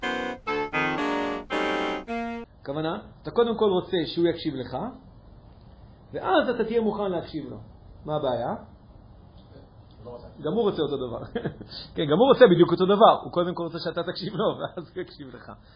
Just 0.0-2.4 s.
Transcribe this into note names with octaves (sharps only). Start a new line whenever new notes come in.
F#2 E3 B3 C5
D2 A4
F2 D#3
F#3 G#3 A#3 D4
F#3 G3 A3 C4 C#4 D#4
A#3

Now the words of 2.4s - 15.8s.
הכוונה, אתה קודם כל רוצה שהוא יקשיב לך, ואז אתה תהיה מוכן להקשיב לו. מה הבעיה? גם הוא רוצה אותו דבר. כן, גם הוא רוצה בדיוק אותו דבר. הוא קודם כל רוצה שאתה תקשיב לו, ואז הוא יקשיב לך.